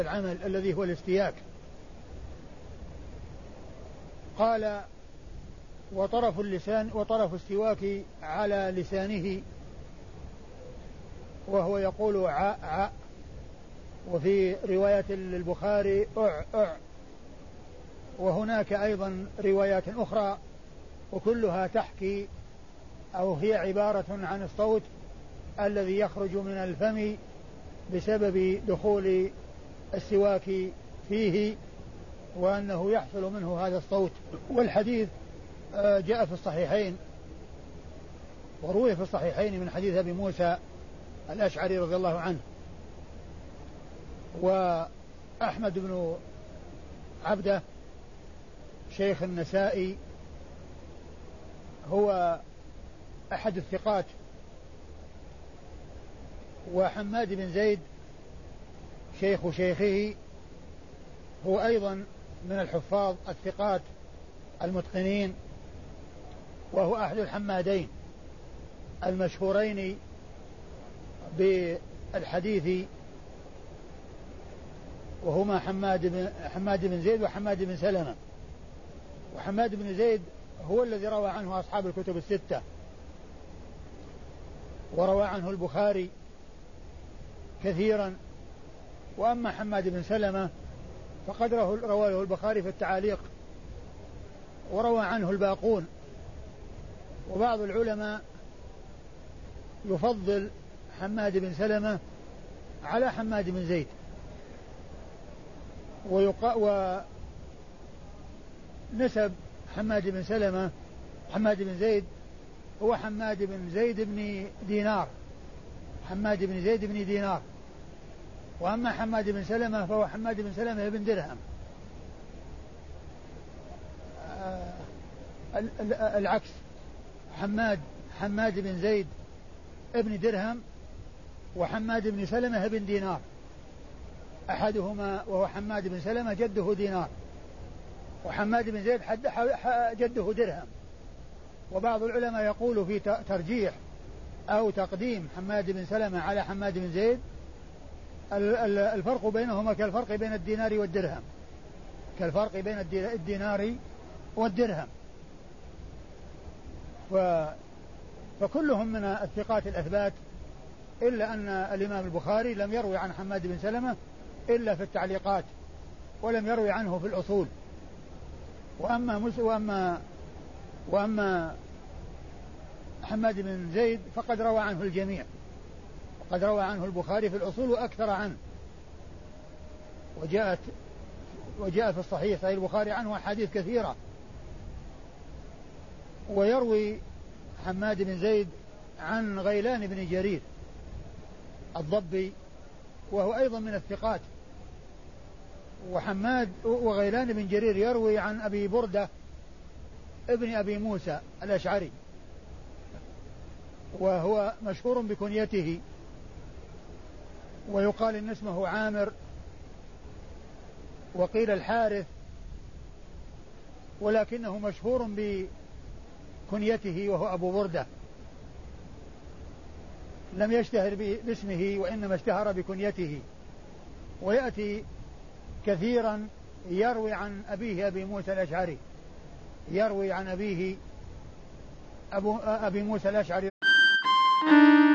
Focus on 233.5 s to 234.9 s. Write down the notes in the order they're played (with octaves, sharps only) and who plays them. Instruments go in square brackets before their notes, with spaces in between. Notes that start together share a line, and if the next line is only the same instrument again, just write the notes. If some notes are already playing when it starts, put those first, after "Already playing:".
[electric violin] G6
C6
D4 D#4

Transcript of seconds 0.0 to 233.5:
العمل الذي هو الاستياك. قال وطرف اللسان وطرف السواك على لسانه وهو يقول ع ع وفي رواية للبخاري أع أع وهناك أيضا روايات أخرى وكلها تحكي أو هي عبارة عن الصوت الذي يخرج من الفم بسبب دخول السواك فيه وأنه يحصل منه هذا الصوت. والحديث آه، جاء في الصحيحين وروي في الصحيحين من حديث أبي موسى الأشعري رضي الله عنه. وأحمد بن عبدة شيخ النسائي هو أحد الثقات وحماد بن زيد شيخ شيخه هو أيضا من الحفاظ الثقات المتقنين وهو أحد الحمادين المشهورين بالحديث وهما حماد بن حماد بن زيد وحماد بن سلمة. وحماد بن زيد هو الذي روى عنه أصحاب الكتب الستة. وروى عنه البخاري كثيرا. وأما حماد بن سلمة فقد رواه البخاري في التعاليق. وروى عنه الباقون. وبعض العلماء يفضل حماد بن سلمة على حماد بن زيد. ويقا ونسب حماد بن سلمة حماد بن زيد هو حماد بن زيد بن دينار. حماد بن زيد بن دينار. وأما حماد بن سلمة فهو حماد بن سلمة بن درهم. آه، العكس. حماد حماد بن زيد ابن درهم وحماد بن سلمة بن دينار. أحدهما وهو حماد بن سلمة جده دينار. وحماد بن زيد حد جده درهم. وبعض العلماء يقول في ترجيح أو تقديم حماد بن سلمة على حماد بن زيد الفرق بينهما كالفرق بين الدينار والدرهم. كالفرق بين الدينار والدرهم. ف فكلهم من الثقات الأثبات إلا أن الإمام البخاري لم يروي عن حماد بن سلمة إلا في التعليقات ولم يروي عنه في الأصول. وأما مس وأما وأما حماد بن زيد فقد روى عنه الجميع. وقد روى عنه البخاري في الأصول وأكثر عنه. وجاءت وجاء في الصحيح صحيح البخاري عنه أحاديث كثيرة. ويروي حماد بن زيد عن غيلان بن جرير الضبي وهو أيضا من الثقات. وحماد وغيلان بن جرير يروي عن أبي بردة ابن أبي موسى الأشعري. وهو مشهور بكنيته. ويقال إن اسمه عامر. وقيل الحارث. ولكنه مشهور بكنيته وهو أبو بردة. لم يشتهر باسمه وإنما اشتهر بكنيته. ويأتي كثيرا يروي عن أبيه أبي موسى الأشعري. يروي عن أبيه أبو أبي موسى الأشعري